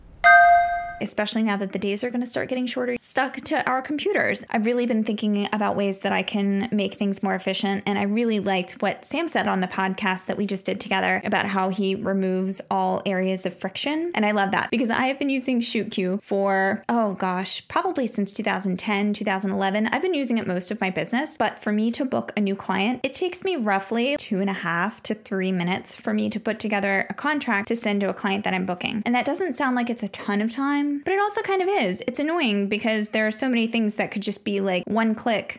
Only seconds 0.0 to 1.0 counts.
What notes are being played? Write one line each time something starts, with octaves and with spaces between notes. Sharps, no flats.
F5 D#6 G6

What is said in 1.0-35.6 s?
especially now that the days are going to start getting shorter, stuck to our computers. I've really been thinking about ways that I can make things more efficient. And I really liked what Sam said on the podcast that we just did together about how he removes all areas of friction And I love that because I have been using ShootQ for, oh gosh, probably since 2010, 2011. I've been using it most of my business. But for me to book a new client, it takes me roughly two and a half to three minutes for me to put together a contract to send to a client that I'm booking. And that doesn't sound like it's a ton of time, but it also kind of is. It's annoying because there are so many things that could just be like one click,